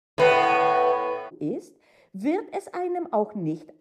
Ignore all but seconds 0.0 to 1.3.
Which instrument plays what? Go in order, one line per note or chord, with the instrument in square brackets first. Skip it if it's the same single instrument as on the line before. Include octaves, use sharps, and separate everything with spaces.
[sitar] A2 B3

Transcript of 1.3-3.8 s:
ist, wird es einem auch nicht